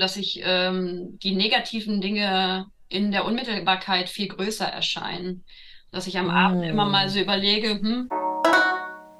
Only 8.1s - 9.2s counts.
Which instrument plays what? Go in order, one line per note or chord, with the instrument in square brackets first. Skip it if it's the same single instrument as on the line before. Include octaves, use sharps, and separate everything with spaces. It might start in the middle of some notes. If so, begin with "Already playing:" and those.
Already playing: [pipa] F#3 A3 D#4
E4
F#4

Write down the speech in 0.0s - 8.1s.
dass ich ähm, die negativen Dinge in der Unmittelbarkeit viel größer erscheinen. Dass ich am mm. Abend immer mal so überlege, hm,